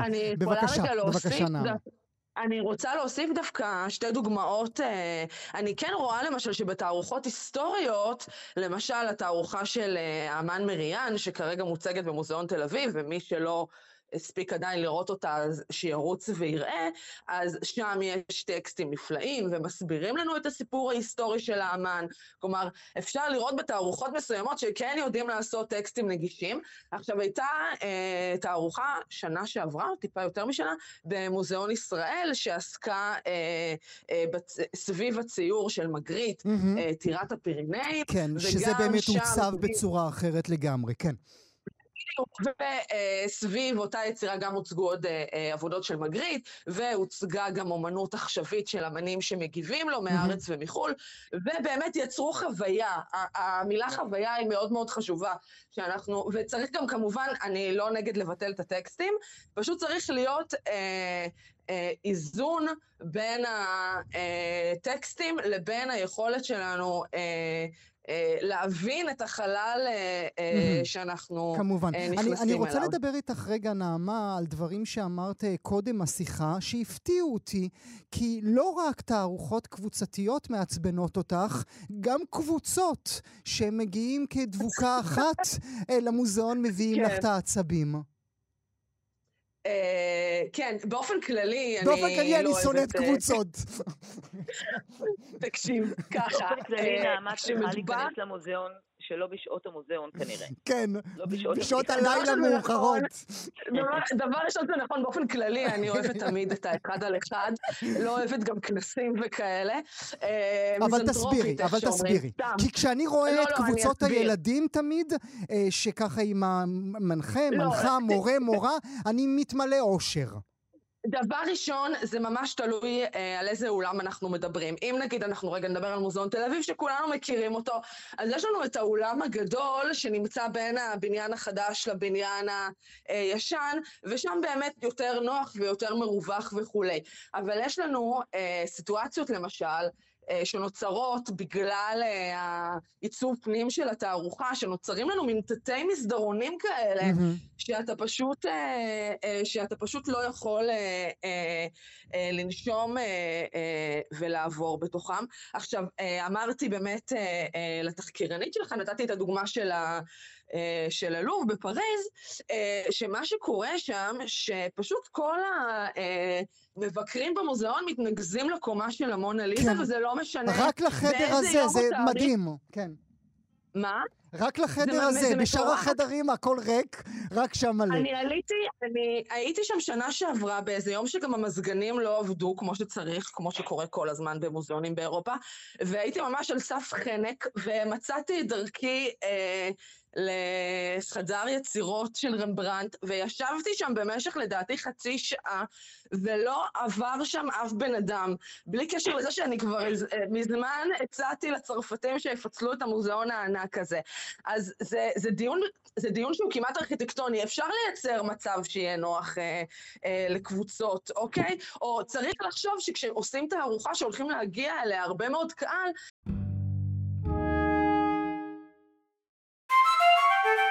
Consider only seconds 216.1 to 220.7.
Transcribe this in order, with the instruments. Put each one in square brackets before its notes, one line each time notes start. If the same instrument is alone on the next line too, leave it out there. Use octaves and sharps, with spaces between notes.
[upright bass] G2 D3
[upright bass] D#2 F3 [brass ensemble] D#4 G#4
[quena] C6
E6
F5
C#6
G5
A4
G5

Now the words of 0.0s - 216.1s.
אני בבקשה, בבקשה, נעם. אני רוצה להוסיף דווקא שתי דוגמאות. אה, אני כן רואה למשל שבתערוכות היסטוריות, למשל התערוכה של אה, אמן מריאן, שכרגע מוצגת במוזיאון תל אביב, ומי שלא הספיק עדיין לראות אותה, אז שירוץ ויראה, אז שם יש טקסטים נפלאים ומסבירים לנו את הסיפור ההיסטורי של האמן. כלומר, אפשר לראות בתערוכות מסוימות שכן יודעים לעשות טקסטים נגישים. עכשיו, הייתה אה, תערוכה שנה שעברה, טיפה יותר משנה, במוזיאון ישראל, שעסקה אה, אה, בצ... סביב הציור של מגריט, mm-hmm. אה, טירת הפירינאים. כן, שזה באמת עוצב בצורה אחרת לגמרי, כן. וסביב אותה יצירה גם הוצגו עוד אה, אה, עבודות של מגריט, והוצגה גם אומנות עכשווית של אמנים שמגיבים לו מהארץ ומחו"ל, ובאמת יצרו חוויה. המילה חוויה היא מאוד מאוד חשובה, שאנחנו, וצריך גם כמובן, אני לא נגד לבטל את הטקסטים, פשוט צריך להיות... אה, איזון בין הטקסטים לבין היכולת שלנו אה, להבין את החלל. שאנחנו כמובן. נכנסים אליו. אני רוצה. לדבר איתך רגע, נעמה, על דברים שאמרת קודם השיחה, שהפתיעו אותי, כי לא רק תערוכות קבוצתיות מעצבנות אותך, גם קבוצות שמגיעים כדבוקה אחת אל המוזיאון מביאים לך כן. את העצבים. כן, באופן כללי, אני באופן כללי אני לא שונאת קבוצות. תקשיב, ככה. באופן כללי נעמה צריכה להיכנס למוזיאון שלא בשעות המוזיאון כנראה. כן, לא בשעות, בשעות הלילה מאוחרות. דבר ראשון זה נכון באופן כללי, אני אוהבת תמיד את האחד על אחד, לא אוהבת גם כנסים וכאלה. אה, אבל תסבירי, אבל תסבירי. כי כשאני רואה לא, את לא, קבוצות הילדים תמיד, אה, שככה עם המנחה, מנחה, מורה, מורה, אני מתמלא אושר. דבר ראשון, זה ממש תלוי אה, על איזה אולם אנחנו מדברים. אם נגיד אנחנו רגע נדבר על מוזיאון תל אביב, שכולנו מכירים אותו, אז יש לנו את האולם הגדול שנמצא בין הבניין החדש לבניין הישן, ושם באמת יותר נוח ויותר מרווח וכולי. אבל יש לנו אה, סיטואציות, למשל, שנוצרות בגלל העיצוב אה, פנים של התערוכה, שנוצרים לנו מין תתי מסדרונים כאלה, mm-hmm. שאתה פשוט, אה, שאתה פשוט לא יכול לנשום ולעבור בתוכם. עכשיו, אמרתי באמת לתחקירנית שלך, נתתי את הדוגמה של ה... של הלוב בפריז, שמה שקורה שם, שפשוט כל המבקרים במוזיאון מתנקזים לקומה של המונה ליזה, כן. וזה לא משנה רק לחדר הזה, זה מדהים, כן. מה? רק לחדר הזה, בשאר החדרים הכל ריק, רק שם מלא. אני עליתי, אני הייתי שם שנה שעברה באיזה יום שגם המזגנים לא עבדו כמו שצריך, כמו שקורה כל הזמן במוזיאונים באירופה, והייתי ממש על סף חנק, ומצאתי את דרכי אה, לחדר יצירות של רמברנט, וישבתי שם במשך לדעתי חצי שעה, ולא עבר שם אף בן אדם. בלי קשר לזה שאני כבר אה, מזמן הצעתי לצרפתים שיפצלו את המוזיאון הענק הזה. אז זה, זה, דיון, זה דיון שהוא כמעט ארכיטקטוני, אפשר לייצר מצב שיהיה נוח אה, אה, לקבוצות, אוקיי? או צריך לחשוב שכשעושים תערוכה שהולכים להגיע אליה הרבה מאוד קהל,